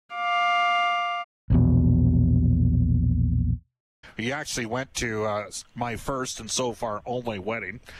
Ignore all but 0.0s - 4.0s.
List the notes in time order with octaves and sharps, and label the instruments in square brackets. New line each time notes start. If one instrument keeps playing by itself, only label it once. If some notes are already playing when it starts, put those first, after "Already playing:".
[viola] F5 D6
[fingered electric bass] A#1 E2 B2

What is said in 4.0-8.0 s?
He actually went to uh, my first and so far only wedding.